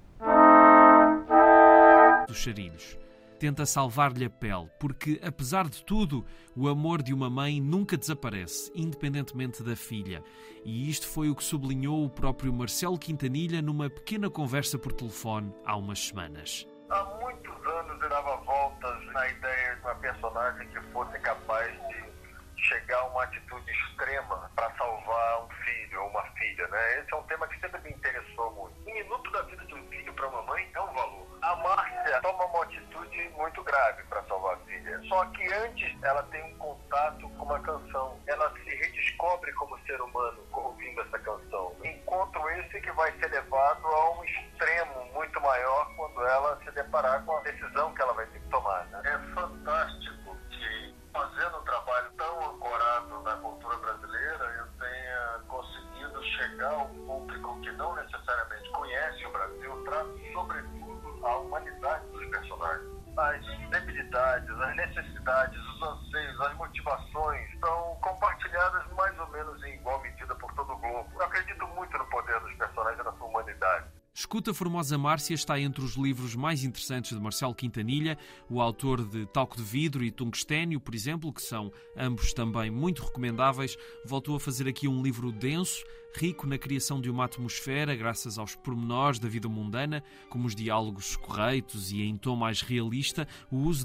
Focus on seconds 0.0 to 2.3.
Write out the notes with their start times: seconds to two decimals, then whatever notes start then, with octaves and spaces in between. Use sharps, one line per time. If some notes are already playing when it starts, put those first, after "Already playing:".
0.23 A3 C4 D#4
1.29 B3 E4 A4 D#5 G5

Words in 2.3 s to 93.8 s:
dos charilhos. Tenta salvar-lhe a pele, porque, apesar de tudo, o amor de uma mãe nunca desaparece, independentemente da filha. E isto foi o que sublinhou o próprio Marcelo Quintanilha numa pequena conversa por telefone há umas semanas. Há muitos anos eu dava voltas na ideia de uma personagem que fosse capaz de chegar a uma atitude extrema para salvar um filho ou uma filha, né? Esse é um tema que sempre me interessou muito. Um minuto da vida de um filho para uma mãe é um valor. A Márcia toma uma atitude muito grave para salvar a filha. Só que antes ela tem um contato com uma canção. Ela se redescobre como ser humano ouvindo essa canção. Encontro esse que vai ser levado a um extremo muito maior quando ela se deparar com a decisão debilidades, as necessidades, os anseios, as motivações são compartilhadas mais ou menos em igual medida por todo o globo. Eu acredito muito no poder dos personagens e na sua humanidade. Escuta Formosa Márcia está entre os livros mais interessantes de Marcelo Quintanilha, o autor de Talco de Vidro e Tungstênio, por exemplo, que são ambos também muito recomendáveis. Voltou a fazer aqui um livro denso, rico na criação de uma atmosfera, graças aos pormenores da vida mundana, como os diálogos corretos e em tom mais realista. O uso